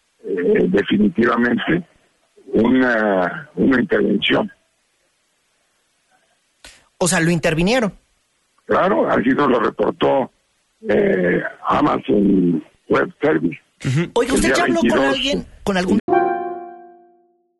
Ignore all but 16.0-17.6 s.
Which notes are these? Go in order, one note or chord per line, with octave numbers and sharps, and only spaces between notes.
F4 F#4 G5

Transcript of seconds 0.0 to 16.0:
eh, definitivamente una, una intervención. O sea, lo intervinieron. Claro, así nos lo reportó Amazon Web Service. Oiga, ¿usted ya habló con alguien, con algún...